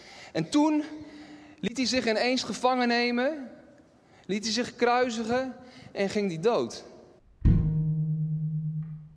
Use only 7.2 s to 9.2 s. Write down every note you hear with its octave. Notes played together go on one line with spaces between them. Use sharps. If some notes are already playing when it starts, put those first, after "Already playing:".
D3 D#3